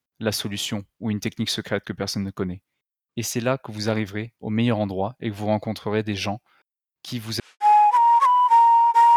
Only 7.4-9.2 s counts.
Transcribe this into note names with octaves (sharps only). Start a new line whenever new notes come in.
G#5
B5
A#5
C#6
B5
A#5
A#5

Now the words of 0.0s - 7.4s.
la solution ou une technique secrète que personne ne connaît. Et c'est là que vous arriverez au meilleur endroit et que vous rencontrerez des gens qui vous